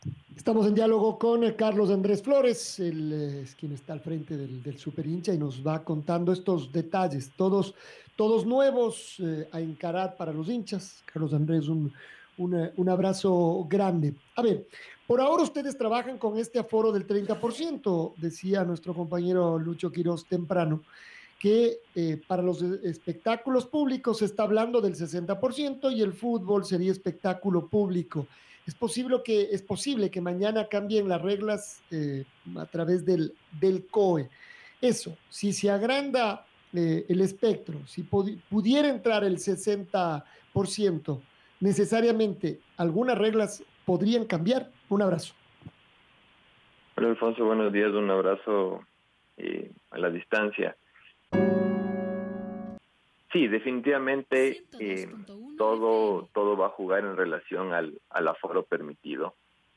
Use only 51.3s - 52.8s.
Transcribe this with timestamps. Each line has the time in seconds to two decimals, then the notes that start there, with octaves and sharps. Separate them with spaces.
51.32 A1 G3 F#4 C#5